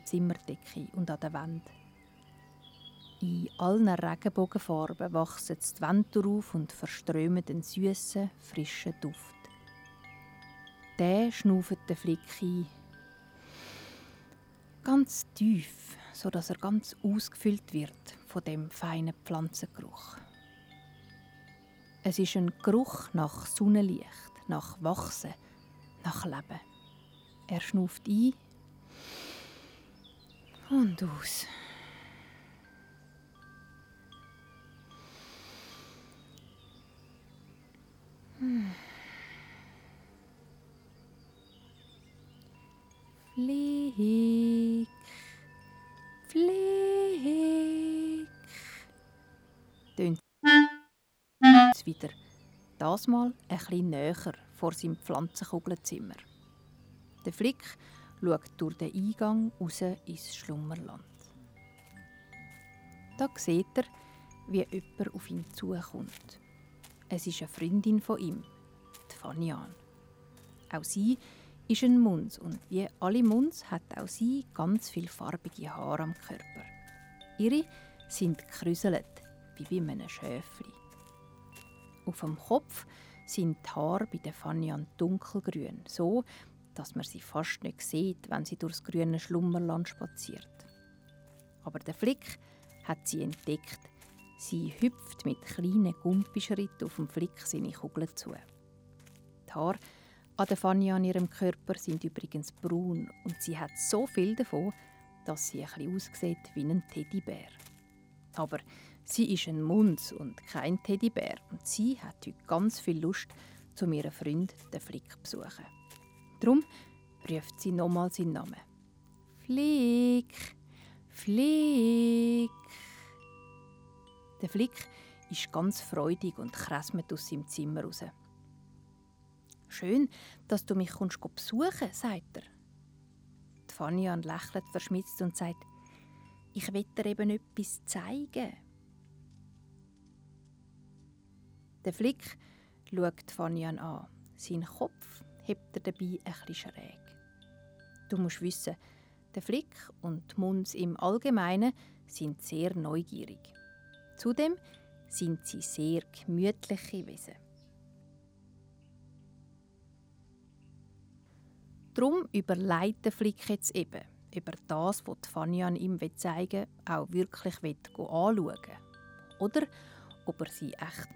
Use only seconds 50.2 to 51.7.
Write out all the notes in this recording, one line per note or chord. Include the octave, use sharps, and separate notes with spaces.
D4
C4
B3